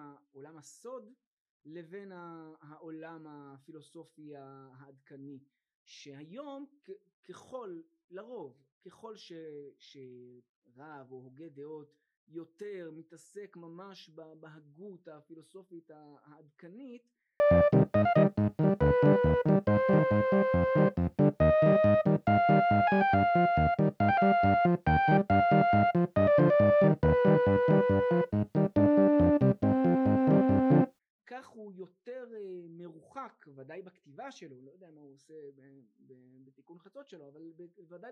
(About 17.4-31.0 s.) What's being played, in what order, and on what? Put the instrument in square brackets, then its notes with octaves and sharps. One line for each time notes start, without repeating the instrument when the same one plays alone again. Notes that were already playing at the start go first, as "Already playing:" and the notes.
Already playing: [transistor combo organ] D5
F2
C3 D#3 G3
G#2 D#5
F5
D#3 G3 D#5
G#2
D#3 G3
D2 B4
D3 G3
D#2
D#3 G3
G#2 C5
D#3 G3
G#2
G3
F2
D#3 G3
F2
D3 G3
D#2 D#5
D#3 G3
G#2
D#3 G3
G#2 F5
D#3 G3
G#2
G3 G#5
G5
G2 F5
F3
D#2
D#3 G3
G#2 F5
G5
G3 F5
G2
F3
D#2 G5
D#3 G3
G2 F5
D#3 G3
G#2
F3
G2 D#5
D5
D3 F3 C5
D5
G#2
D#3 G3
D#2 B4
D#3 G3
G2
D#3 G3
G2
F3
G#2
D#3 G3
G#2 D4
G3
F2
C3 G3
G#2 C4
F3
G#2
D#3 G3
G2
D3 F3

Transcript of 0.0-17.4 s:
העולם הסוד לבין העולם הפילוסופי העדכני שהיום ככל לרוב ככל ש, שרב או הוגה דעות יותר מתעסק ממש בהגות הפילוסופית העדכנית